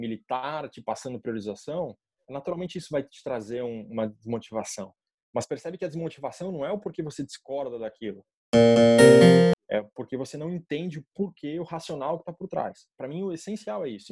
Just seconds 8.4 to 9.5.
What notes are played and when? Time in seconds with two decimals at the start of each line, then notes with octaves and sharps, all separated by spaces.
8.53 A#2
8.76 A#2
8.99 C3 A#4
9.21 F3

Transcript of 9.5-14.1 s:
é porque você não entende o porquê, o racional que está por trás. Para mim, o essencial é isso.